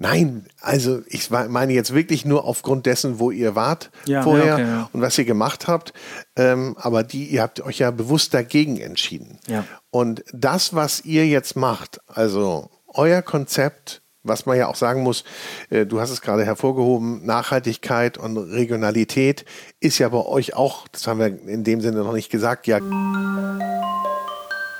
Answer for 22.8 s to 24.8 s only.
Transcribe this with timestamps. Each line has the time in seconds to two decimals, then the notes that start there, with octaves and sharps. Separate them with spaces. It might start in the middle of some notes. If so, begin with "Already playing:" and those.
Already playing: G3
22.92 A#5
23.14 F6
23.37 D5
23.60 F5
23.83 C6
24.05 D5
24.28 D6
24.51 G6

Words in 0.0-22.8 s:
Nein, also ich meine jetzt wirklich nur aufgrund dessen, wo ihr wart ja, vorher ja, okay, ja. und was ihr gemacht habt. Ähm, aber die, ihr habt euch ja bewusst dagegen entschieden. Ja. Und das, was ihr jetzt macht, also euer Konzept, was man ja auch sagen muss, äh, du hast es gerade hervorgehoben, Nachhaltigkeit und Regionalität ist ja bei euch auch, das haben wir in dem Sinne noch nicht gesagt, ja